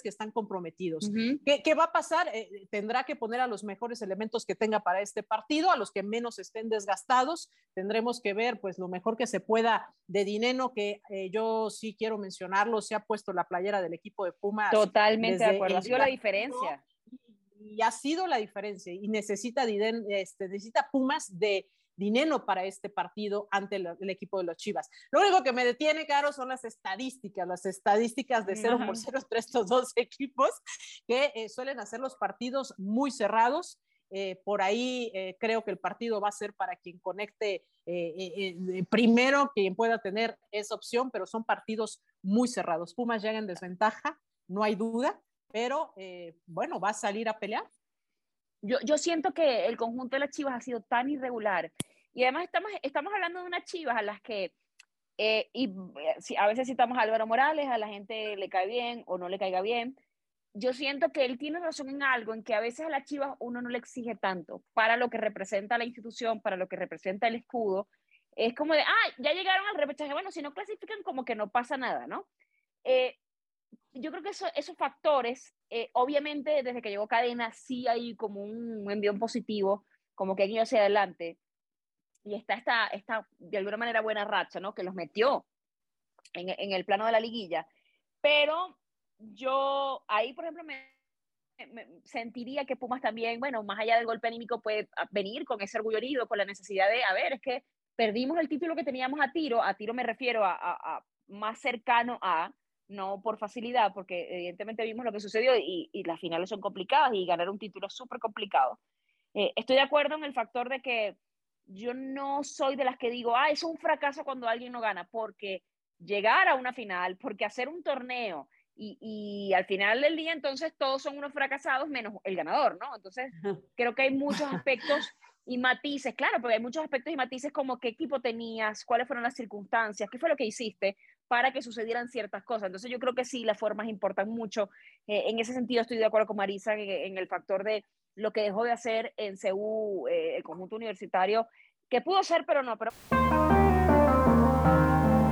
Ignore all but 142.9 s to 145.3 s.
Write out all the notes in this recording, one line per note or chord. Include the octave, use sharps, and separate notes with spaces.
D#2 C5
D#4
D#2 G4
F#4
D#2 D4
C4
D#2 A#3
C4
D#3 C4
A3